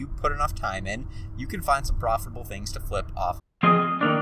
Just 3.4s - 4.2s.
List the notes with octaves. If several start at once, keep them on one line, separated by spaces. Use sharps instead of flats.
F3 C4 F4 G#4 D#5
D#3 A#3 D4